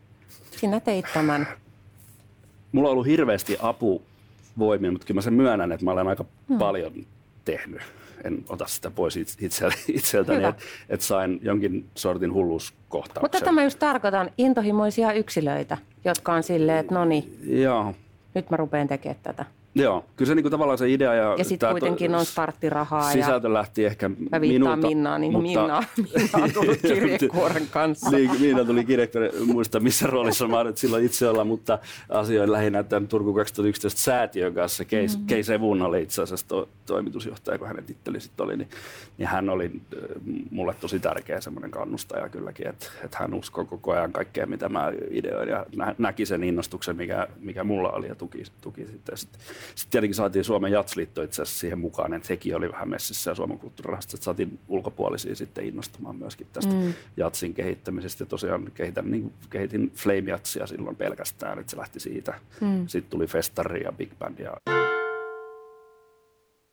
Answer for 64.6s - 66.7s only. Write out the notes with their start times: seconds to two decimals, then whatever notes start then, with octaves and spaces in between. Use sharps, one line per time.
64.67 F4 A4 F5 F#5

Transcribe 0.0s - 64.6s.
Sinä teit tämän. Mulla on ollut hirveästi apuvoimia, mutta kyllä mä sen myönnän, että mä olen aika hmm. paljon tehnyt. En ota sitä pois itse, itseltäni, että et sain jonkin sortin hulluuskohtauksen. Mutta tätä mä just tarkoitan, intohimoisia yksilöitä, jotka on silleen, että no niin, nyt mä rupean tekemään tätä. Joo, kyllä se niinku tavallaan se idea ja... Ja sitten kuitenkin on starttirahaa. Sisältö ja lähti ehkä mä minulta. Minnaa, niin mutta... Minna, Minna on tullut kirjekuoren kanssa. niin, Minna tuli kirjekuoren, muista missä roolissa mä nyt silloin itse olla, mutta asioin lähinnä tämän Turku 2011 säätiön kanssa. Keis, mm-hmm. Keis Evun oli itse asiassa to, toimitusjohtaja, kun hänen titteli sitten oli, niin, niin, hän oli mulle tosi tärkeä semmoinen kannustaja kylläkin, että, että hän uskoi koko ajan kaikkea, mitä mä ideoin ja nä, näki sen innostuksen, mikä, mikä mulla oli ja tuki, tuki sitten. sitten sitten tietenkin saatiin Suomen Jatsliitto itse asiassa siihen mukaan, että sekin oli vähän messissä ja Suomen kulttuurirahasto, että saatiin ulkopuolisia sitten innostumaan myöskin tästä mm. Jatsin kehittämisestä. Ja tosiaan kehitän, niin kehitin Flame Jatsia silloin pelkästään, että se lähti siitä. Mm. Sitten tuli Festari ja Big Band ja,